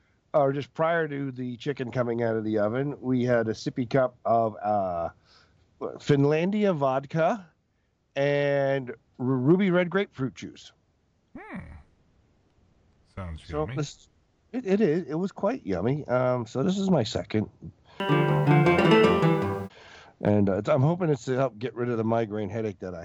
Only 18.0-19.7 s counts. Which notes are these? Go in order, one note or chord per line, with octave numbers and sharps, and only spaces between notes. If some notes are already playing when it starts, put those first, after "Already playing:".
Already playing: G3
D3 F3
D2
D3 F3
F2 F3
G3
E3
A3
F2 G3
E3
G2